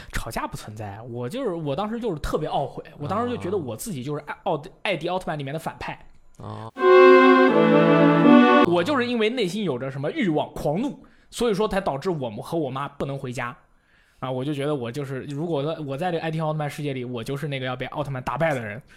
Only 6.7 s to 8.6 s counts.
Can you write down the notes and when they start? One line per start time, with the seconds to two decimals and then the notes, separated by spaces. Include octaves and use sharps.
6.80 C4 F#4 C5
7.53 E3 A3 D4
8.24 B3 D4 F#4